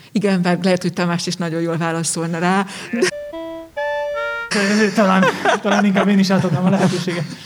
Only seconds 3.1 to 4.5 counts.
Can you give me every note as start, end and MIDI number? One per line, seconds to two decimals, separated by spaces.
3.11 3.31 74
3.33 3.63 64
3.77 4.38 74
3.77 4.04 81
4.15 4.44 70